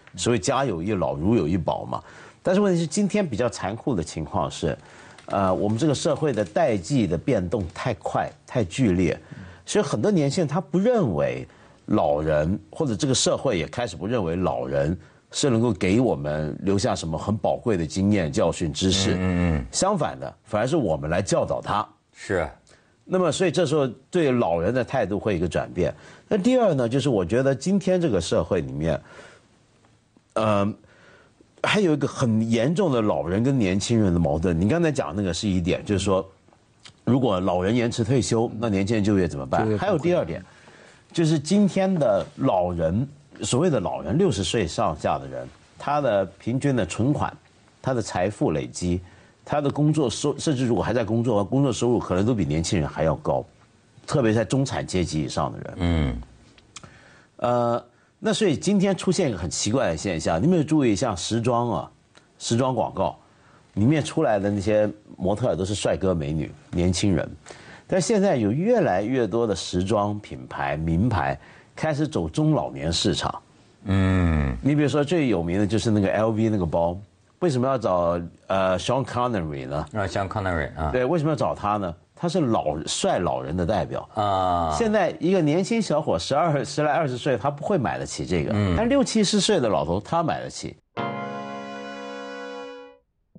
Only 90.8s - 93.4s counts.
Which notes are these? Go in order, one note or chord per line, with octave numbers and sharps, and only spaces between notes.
A#2 C#3 G#3 C#4 B4 F5 C6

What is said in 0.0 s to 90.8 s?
所以家有一老如有一宝嘛。但是问题是，今天比较残酷的情况是，呃，我们这个社会的代际的变动太快、太剧烈，所以很多年轻人他不认为老人，或者这个社会也开始不认为老人是能够给我们留下什么很宝贵的经验、教训、知识。嗯嗯。相反的，反而是我们来教导他。是。那么，所以这时候对老人的态度会一个转变。那第二呢，就是我觉得今天这个社会里面，呃，还有一个很严重的老人跟年轻人的矛盾。你刚才讲那个是一点，就是说，如果老人延迟退休，那年轻人就业怎么办？还有第二点，就是今天的老人，所谓的老人，六十岁上下的人，他的平均的存款，他的财富累积。他的工作收，甚至如果还在工作，工作收入可能都比年轻人还要高，特别在中产阶级以上的人。嗯，呃，那所以今天出现一个很奇怪的现象，你有没有注意，像时装啊，时装广告里面出来的那些模特都是帅哥美女、年轻人，但现在有越来越多的时装品牌、名牌开始走中老年市场。嗯，你比如说最有名的就是那个 LV 那个包。为什么要找呃 Sean Connery 呢？啊，Sean Connery 啊，对，为什么要找他呢？他是老帅老人的代表啊。现在一个年轻小伙十二十来二十岁，他不会买得起这个，但六七十岁的老头他买得起。